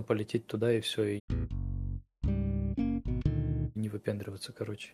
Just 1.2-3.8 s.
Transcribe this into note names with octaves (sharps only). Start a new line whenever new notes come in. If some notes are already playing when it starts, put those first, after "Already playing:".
A1 E2
F#1
C#2 G#2 G3
F#1 A#3 C#4
G#1 B2
C#2 A#2 D3 D#3